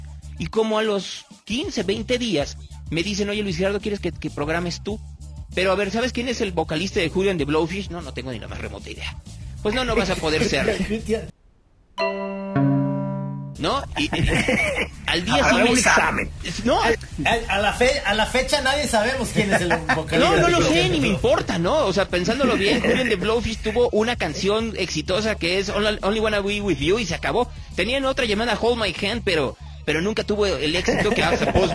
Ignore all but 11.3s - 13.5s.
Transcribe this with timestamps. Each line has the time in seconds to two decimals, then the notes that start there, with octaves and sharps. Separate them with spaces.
11.98 G3 G4 E5 B5
12.55 C#3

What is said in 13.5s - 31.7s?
¿No? Y, y- al día siguiente... examen. No, A, a la fe- a la fecha nadie sabemos quién es el vocalista. no, no lo sé, ni me importa, ¿no? O sea, pensándolo bien, Julian de Blowfish tuvo una canción exitosa que es Only Wanna Be With You y se acabó. Tenían otra llamada Hold My Hand, pero pero nunca tuvo el éxito que hasta Post